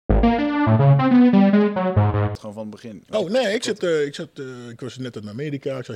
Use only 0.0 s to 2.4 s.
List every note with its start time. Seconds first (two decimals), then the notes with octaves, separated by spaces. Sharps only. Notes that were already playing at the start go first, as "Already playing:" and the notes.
0.09 G#1
0.23 A#3
0.38 D4
0.67 A2
0.79 C#3
0.99 C4
1.11 B3
1.33 G3
1.53 G#3
1.76 F#3
1.96 G#2
2.13 G#2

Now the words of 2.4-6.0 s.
Gewoon van het begin. Oh nee, ik, zat, eh, ik, zat, eh, ik was net uit Amerika, ik zat